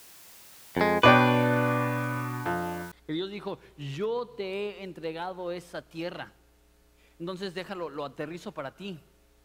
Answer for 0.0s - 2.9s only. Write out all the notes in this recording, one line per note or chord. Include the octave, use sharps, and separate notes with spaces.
F2 G#3
B2 D4 B4 C#5 D5 G5 D6
F2